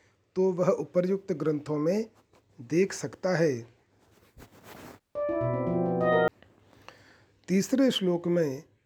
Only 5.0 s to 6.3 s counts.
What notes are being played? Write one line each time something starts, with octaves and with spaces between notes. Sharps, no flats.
D5
E4
B2
C4
F3
B3
D#5
A#4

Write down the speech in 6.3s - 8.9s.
तीसरे श्लोक में